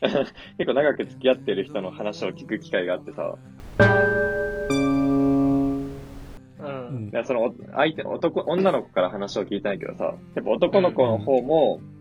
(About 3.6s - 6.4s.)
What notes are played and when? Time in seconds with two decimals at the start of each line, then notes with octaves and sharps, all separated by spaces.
3.80 A2 G3 G#4 D5 G6
4.70 C#3 D6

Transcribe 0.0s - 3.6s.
結構長く付き合ってる人の話を聞く機会があってさ、